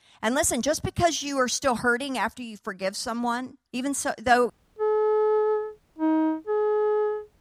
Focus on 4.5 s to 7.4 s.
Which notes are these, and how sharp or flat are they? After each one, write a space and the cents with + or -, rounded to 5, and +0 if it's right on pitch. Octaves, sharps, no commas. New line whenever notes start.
A4 -45
D#4 +25
G#4 +35